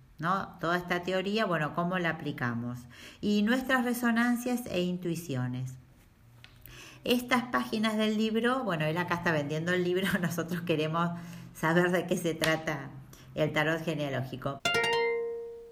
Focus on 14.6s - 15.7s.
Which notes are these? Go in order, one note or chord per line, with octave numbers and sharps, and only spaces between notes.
F5
A#4
A#5
C6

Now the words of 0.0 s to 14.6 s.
¿no? Toda esta teoría, bueno, cómo la aplicamos. Y nuestras resonancias e intuiciones. Estas páginas del libro, bueno, él acá está vendiendo el libro, nosotros queremos saber de qué se trata el tarot genealógico,